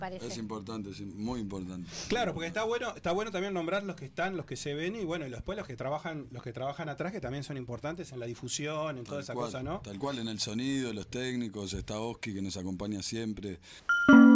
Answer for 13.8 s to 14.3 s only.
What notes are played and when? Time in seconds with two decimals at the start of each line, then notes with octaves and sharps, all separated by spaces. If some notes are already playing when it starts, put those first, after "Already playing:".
13.89 F6
14.09 A#3 C#4 F6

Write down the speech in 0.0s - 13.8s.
parece. importante, es muy importante. Claro, porque está bueno, está bueno también nombrar los que están, los que se ven y bueno, y después los que trabajan, los que trabajan atrás, que también son importantes en la difusión, en toda esa cual, cosa, ¿no? Tal cual, en el sonido, los técnicos, está Oski que nos acompaña siempre,